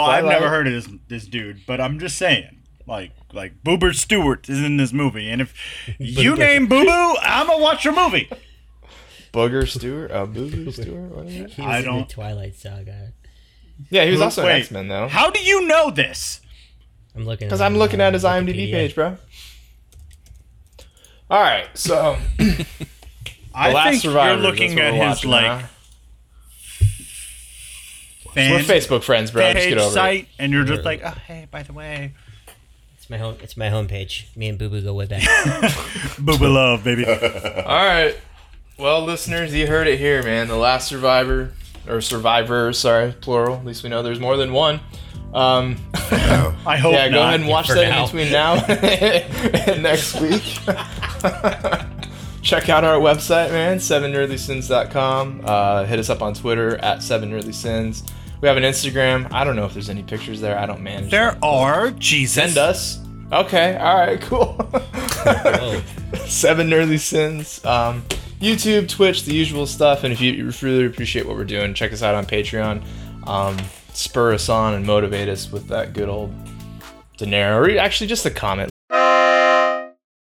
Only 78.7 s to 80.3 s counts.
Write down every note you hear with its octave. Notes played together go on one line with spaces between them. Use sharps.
C4 F4 D#5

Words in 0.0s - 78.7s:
I've never heard of this this dude, but I'm just saying. Like like Boober Stewart is in this movie, and if you name Boo Boo, I'm gonna watch your movie. Booger Stewart, uh, Boo Boo Stewart. whatever. He I was in don't- the Twilight Saga. Yeah, he was also Wait, an X Men though. How do you know this? I'm looking Because I'm looking at his IMDb Wikipedia. page, bro. All right, so the I Last think you're looking at his watching, like huh? Fan we're Facebook friends, bro. Just get over it. and you're just like, oh hey, by the way, It's my home. It's my homepage. Me and Boo Boo go way back. Boo Boo love, baby. All right, well, listeners, you heard it here, man. The Last Survivor or Survivors, sorry, plural. At least we know there's more than one. Um, I hope yeah, go not. ahead and watch for that now. in between now and next week. Check out our website, man, 7nerdlysins.com. Uh, hit us up on Twitter at 7nerdlysins. We have an Instagram. I don't know if there's any pictures there. I don't manage. There that. are Jesus. Send us. Okay, all right, cool. Seven Nerdly Sins. Um, YouTube, Twitch, the usual stuff. And if you really appreciate what we're doing, check us out on Patreon. Um, spur us on and motivate us with that good old dinero. Or actually, just a comment.